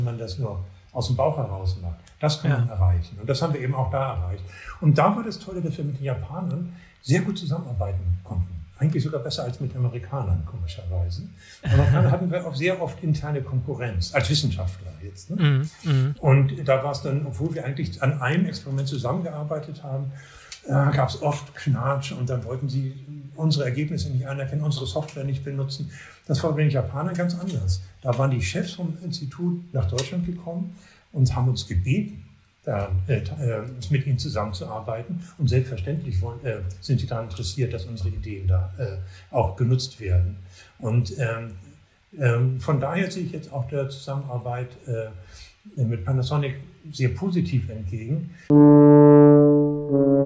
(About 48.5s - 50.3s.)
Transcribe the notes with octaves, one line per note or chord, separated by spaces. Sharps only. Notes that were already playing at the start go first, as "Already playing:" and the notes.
Already playing: D3
C#3